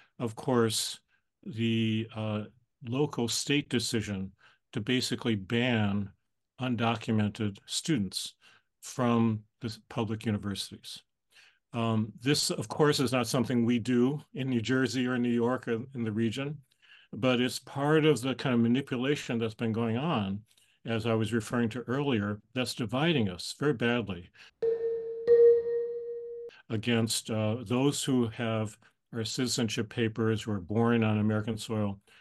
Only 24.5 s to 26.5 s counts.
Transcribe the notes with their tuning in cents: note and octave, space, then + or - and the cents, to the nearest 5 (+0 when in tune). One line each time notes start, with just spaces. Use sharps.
A#4 -35
A#4 +20